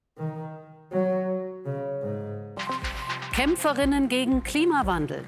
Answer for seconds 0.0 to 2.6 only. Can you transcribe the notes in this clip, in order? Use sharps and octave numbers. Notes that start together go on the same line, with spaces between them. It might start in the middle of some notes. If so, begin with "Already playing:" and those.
D#3
F#3
C#3
G#2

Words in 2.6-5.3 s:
Kämpferinnen gegen Klimawandel.